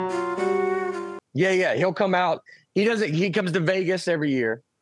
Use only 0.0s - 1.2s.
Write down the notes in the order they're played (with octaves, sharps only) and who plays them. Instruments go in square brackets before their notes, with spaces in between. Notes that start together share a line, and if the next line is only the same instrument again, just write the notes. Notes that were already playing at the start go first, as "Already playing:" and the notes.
Already playing: [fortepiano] F#3
[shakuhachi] F4
[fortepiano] G3 [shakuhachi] F#4
[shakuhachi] F4